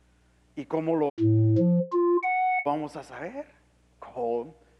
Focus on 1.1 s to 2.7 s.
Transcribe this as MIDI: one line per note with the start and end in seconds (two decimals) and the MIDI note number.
1.20 1.56 45
1.58 1.79 53
1.92 2.16 65
2.23 2.59 78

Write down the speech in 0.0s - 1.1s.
¿Y cómo lo